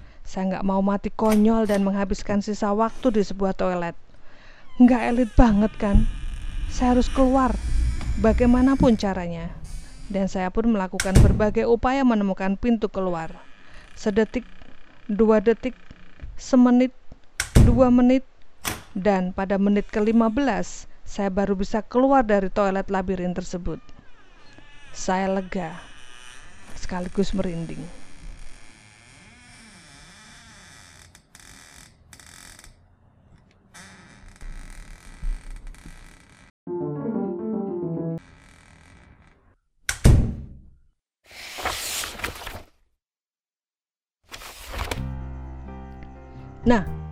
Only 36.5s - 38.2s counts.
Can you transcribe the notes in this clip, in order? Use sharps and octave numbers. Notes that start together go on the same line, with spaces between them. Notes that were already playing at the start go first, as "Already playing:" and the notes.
F3
D3
C#4
A3
A#3
G3
F3
A3
G3
F3
E3
E3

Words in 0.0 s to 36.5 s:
Saya nggak mau mati konyol dan menghabiskan sisa waktu di sebuah toilet. Nggak elit banget kan? Saya harus keluar, bagaimanapun caranya. Dan saya pun melakukan berbagai upaya menemukan pintu keluar. Sedetik, dua detik, semenit, dua menit, dan pada menit ke-15 saya baru bisa keluar dari toilet labirin tersebut. Saya lega, sekaligus merinding.